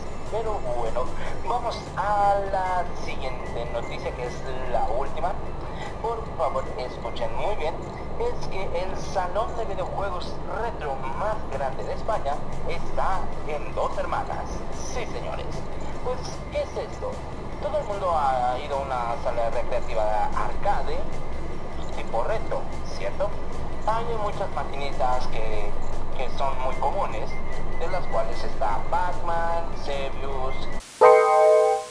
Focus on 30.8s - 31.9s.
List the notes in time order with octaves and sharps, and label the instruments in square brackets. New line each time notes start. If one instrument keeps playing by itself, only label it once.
[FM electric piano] A4 B4 D#5 G5 C6 C#7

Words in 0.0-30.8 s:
Pero bueno, vamos a la siguiente noticia que es la última. Por favor, escuchen muy bien. Es que el salón de videojuegos retro más grande de España está en dos hermanas. Sí, señores. Pues, ¿qué es esto? Todo el mundo ha ido a una sala recreativa arcade tipo retro, ¿cierto? Hay muchas maquinitas que, que son muy comunes, de las cuales está Pac-Man, Sebius,